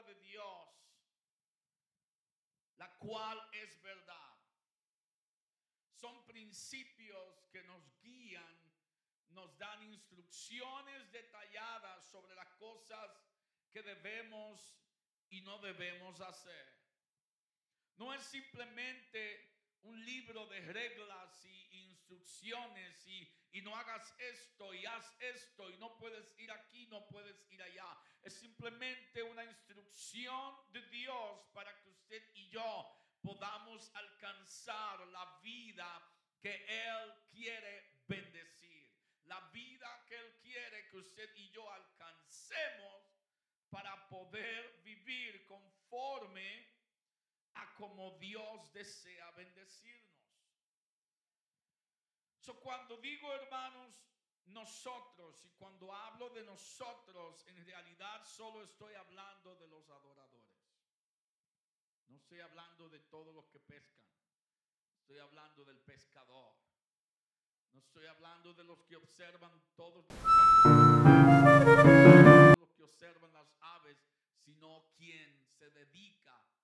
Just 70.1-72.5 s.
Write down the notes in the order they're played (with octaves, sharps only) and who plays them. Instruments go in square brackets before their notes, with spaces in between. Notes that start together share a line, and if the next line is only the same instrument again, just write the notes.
[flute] E6
[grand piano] A#2 D3
[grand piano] C#3 E3 [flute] G5
[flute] F5
D5
C#5
A#4
D5
[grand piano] C#3 E3 [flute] C#5
[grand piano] D3 F3
[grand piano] D3 F3 [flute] D5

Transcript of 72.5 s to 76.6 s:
los que observan las aves, sino quien se dedica